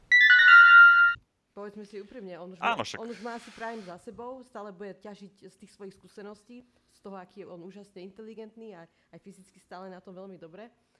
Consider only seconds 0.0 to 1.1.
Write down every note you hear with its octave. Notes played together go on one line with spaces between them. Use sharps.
B6
A6
F#6
A#6
F6